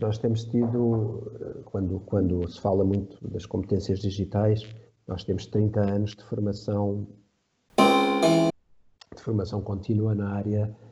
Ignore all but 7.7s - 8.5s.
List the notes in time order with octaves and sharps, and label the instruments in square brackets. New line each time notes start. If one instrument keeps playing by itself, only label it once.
[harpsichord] C#2 C4
E3